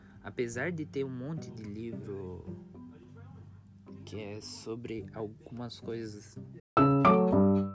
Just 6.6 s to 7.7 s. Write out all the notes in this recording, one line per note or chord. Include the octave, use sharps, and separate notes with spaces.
C#3 E6
F#3 A3 D6
G2